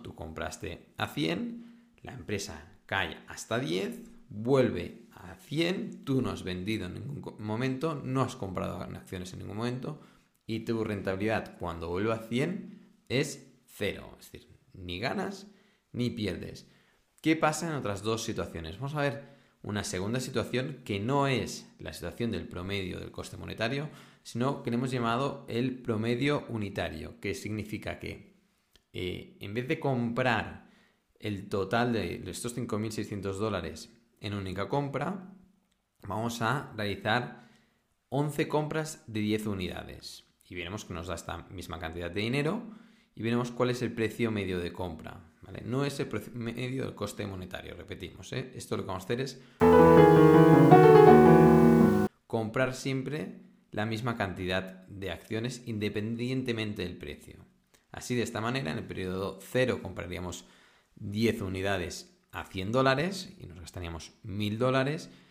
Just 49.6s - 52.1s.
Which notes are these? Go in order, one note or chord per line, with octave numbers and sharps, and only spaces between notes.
E2 A4
B4
E3
A4
D#3 G#4
D#3
E3
C#3
D#3 F#4
A4
D#3
G#4
D#2 F#4
E3
D#2
D#2
G#2